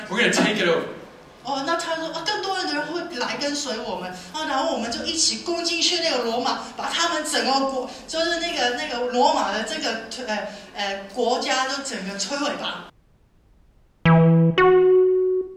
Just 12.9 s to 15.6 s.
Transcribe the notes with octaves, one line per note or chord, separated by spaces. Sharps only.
E3
F#4